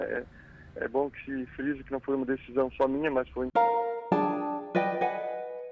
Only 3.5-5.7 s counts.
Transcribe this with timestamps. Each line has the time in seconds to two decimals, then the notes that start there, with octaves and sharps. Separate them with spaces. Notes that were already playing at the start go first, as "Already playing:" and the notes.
3.55 A#4 F5 A#5
4.12 D4 G#4 G5 A5
4.75 B4 D5 D#5 G5
5.01 B4 D#5 F#5 G#5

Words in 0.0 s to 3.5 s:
É, é bom que se frise que não foi uma decisão só minha, mas foi em